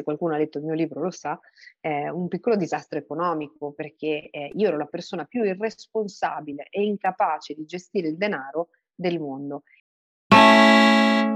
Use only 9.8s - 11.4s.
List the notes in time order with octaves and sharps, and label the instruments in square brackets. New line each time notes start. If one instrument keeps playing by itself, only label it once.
[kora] A3 [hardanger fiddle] C#4 E4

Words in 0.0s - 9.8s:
qualcuno ha letto il mio libro lo sa, eh, un piccolo disastro economico perché eh, io ero la persona più irresponsabile e incapace di gestire il denaro del mondo